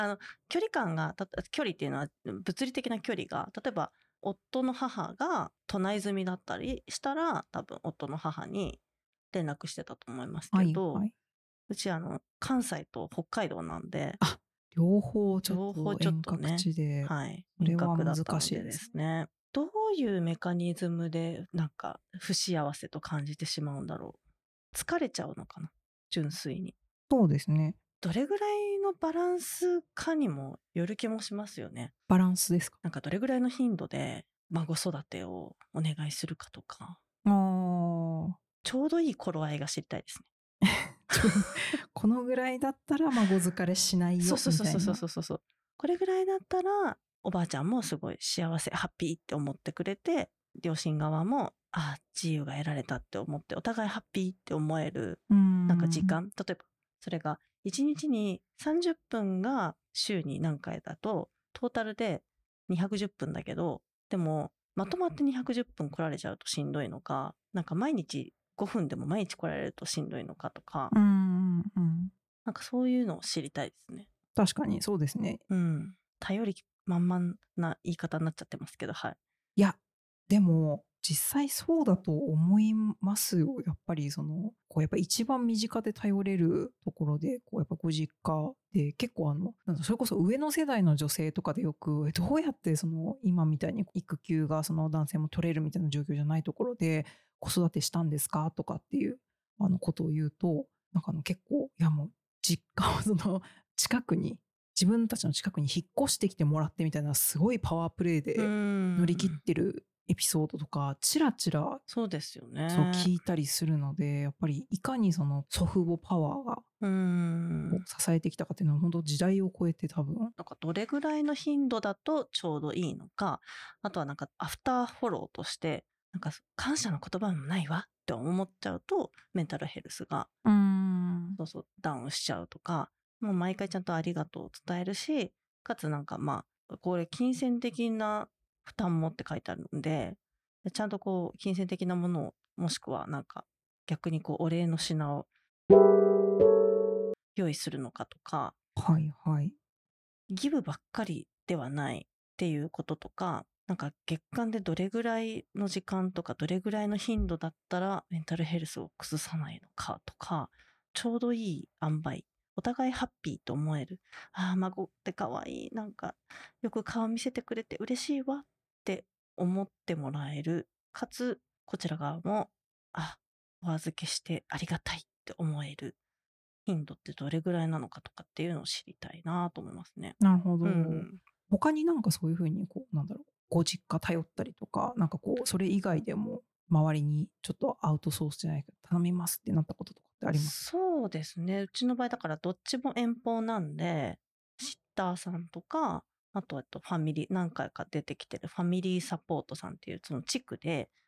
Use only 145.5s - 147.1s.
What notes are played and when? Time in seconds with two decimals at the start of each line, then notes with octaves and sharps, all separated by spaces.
145.70 G3 G4 G#4 A#4 B4 E5
146.40 A4 A#4 C#5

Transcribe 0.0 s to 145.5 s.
あの、距離感が、た距離っていうのは物理的な距離が、例えば夫の母が都内済みだったりしたら、多分夫の母に連絡してたと思いますけど、はいはい、うちあの、関西と北海道なんで、両方ちょっ両方と遠隔地で、はい。遠隔だったの難しいですね。どういうメカニズムで、なんか、不幸せと感じてしまうんだろう？疲れちゃうのかな？純粋に。そうですねどれぐらいのバランスかにもよる気もしますよね。バランスですか？なんかどれぐらいの頻度で孫育てをお願いするかとか、あーちょうどいい頃合いが知りたいですね。このぐらいだったら孫疲れしないよみたいなそうそうそうそうそうそう。これぐらいだったら、おばあちゃんもすごい幸せ、ハッピーって思ってくれて、両親側も、あ自由が得られたって思って、お互いハッピーって思える、うんなんか時間。例えば、それが1日に30分が週に何回だと、トータルで 210分だけど、でも、まとまって210分来られちゃうとしんどいのか、なんか毎日5分でも毎日来られるとしんどいのかとか、うんうんうん なんかそういうのを知りたいですね。確かにそうですねうん。頼り満々な言い方になっちゃってますけど、はい。いやでも実際そうだと思いますよやっぱりそのこうやっぱ一番身近で頼れるところでこうやっぱご実家で結構あのなんだそれこそ上の世代の女性とかでよくえどうやってその今みたいに育休がその男性も取れるみたいな状況じゃないところで子育てしたんですか？とかっていうあのことを言うとなんかあの結構いやもう実家をその近くに自分たちの近くに引っ越してきてもらってみたいなすごいパワープレイで乗乗り切ってるエピソードとかちらちらそうですよね。そう聞いたりするのでやっぱりいかにその祖父母パワーが支えてきたかっていうのは本当時代を超えて多分。なんかどれぐらいの頻度だとちょうどいいのか、あとはなんかアフターフォローとして、なんか感謝の言葉もないわって思っちゃうと、メンタルヘルスがうん。そうそうダウンしちゃうとか、もう毎回ちゃんとありがとうを伝えるし、かつなんかまあ、これ金銭的な負担もって書いてあるんで、ちゃんとこう金銭的なものを、もしくはなんか逆にこうお礼の品を